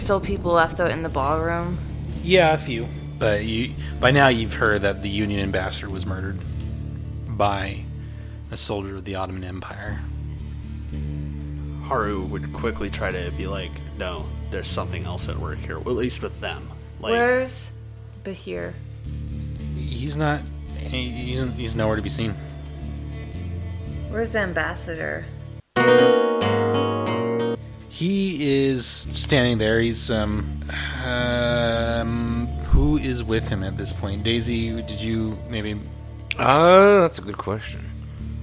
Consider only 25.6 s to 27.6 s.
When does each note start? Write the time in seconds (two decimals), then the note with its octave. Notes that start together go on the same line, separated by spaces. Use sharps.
25.76 B2 A#3 F#4
25.87 D#4
25.98 C#4
26.41 G#2 F#3 A#3
26.74 C#4
27.06 A#2 A#3
27.39 D#4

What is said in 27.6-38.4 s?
He is standing there. He's um, um, who is with him at this point? Daisy, did you maybe? Uh, that's a good question.